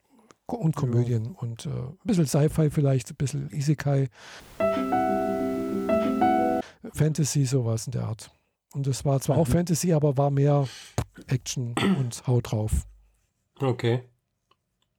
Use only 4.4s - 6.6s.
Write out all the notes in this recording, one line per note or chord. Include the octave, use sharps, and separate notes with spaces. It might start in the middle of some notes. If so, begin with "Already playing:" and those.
G3 E5
C4
E4 F#5
G3
G3
C4
E4
G3
A3 E5
C4
E4 F#5
B4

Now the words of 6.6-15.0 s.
Fantasy, sowas in der Art. Und es war zwar mhm. auch Fantasy, aber war mehr Action und Haut drauf. Okay.